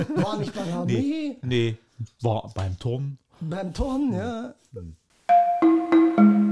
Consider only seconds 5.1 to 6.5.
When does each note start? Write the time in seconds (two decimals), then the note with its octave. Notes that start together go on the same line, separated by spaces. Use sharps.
5.29 F5
5.62 E4
5.92 E4
6.18 G#3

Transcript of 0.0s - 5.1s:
War nicht bei der Armee, Nee, nee, war beim Turnen. beim Turnen, ja.